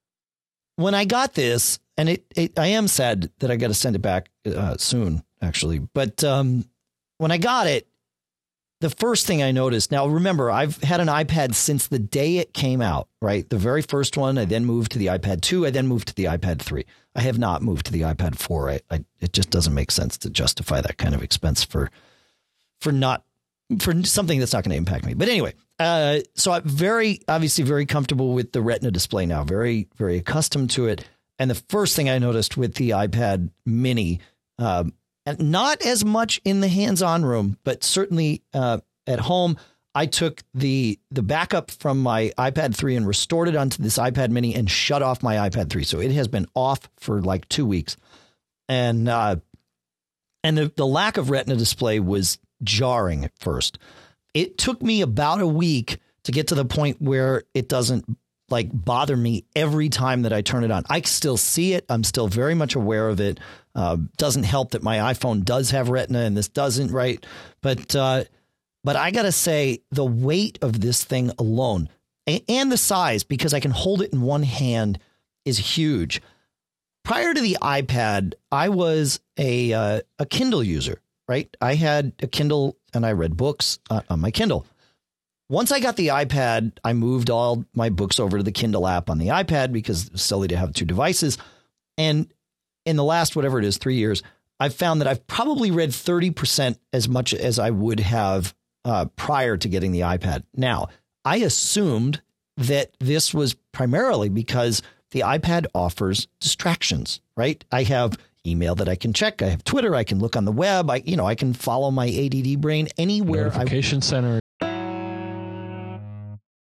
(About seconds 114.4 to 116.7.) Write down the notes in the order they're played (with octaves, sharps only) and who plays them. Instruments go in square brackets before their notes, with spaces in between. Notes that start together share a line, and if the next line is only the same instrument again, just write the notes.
[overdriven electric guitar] F2 G#2 [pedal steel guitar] F#3 [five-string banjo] E4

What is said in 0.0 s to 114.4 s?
when I got this, and it, it I am sad that I got to send it back uh, soon, actually. But um, when I got it, the first thing I noticed. Now, remember, I've had an iPad since the day it came out. Right, the very first one. I then moved to the iPad two. I then moved to the iPad three. I have not moved to the iPad four. I, I it just doesn't make sense to justify that kind of expense for for not for something that's not going to impact me. But anyway, uh, so I'm very obviously very comfortable with the Retina display now. Very very accustomed to it. And the first thing I noticed with the iPad Mini, um, not as much in the hands-on room, but certainly uh, at home, I took the the backup from my iPad 3 and restored it onto this iPad Mini and shut off my iPad 3. So it has been off for like two weeks, and uh, and the the lack of Retina display was jarring at first. It took me about a week to get to the point where it doesn't like bother me every time that I turn it on. I still see it. I'm still very much aware of it. Uh, doesn't help that my iPhone does have Retina and this doesn't, right? But uh, but I gotta say the weight of this thing alone and, and the size because I can hold it in one hand is huge. Prior to the iPad, I was a uh, a Kindle user, right? I had a Kindle and I read books uh, on my Kindle. Once I got the iPad, I moved all my books over to the Kindle app on the iPad because it's silly to have two devices. And in the last, whatever it is, three years, I've found that I've probably read 30% as much as I would have uh, prior to getting the iPad. Now, I assumed that this was primarily because the iPad offers distractions, right? I have email that I can check. I have Twitter. I can look on the web. I, you know, I can follow my ADD brain anywhere. Notification I, center.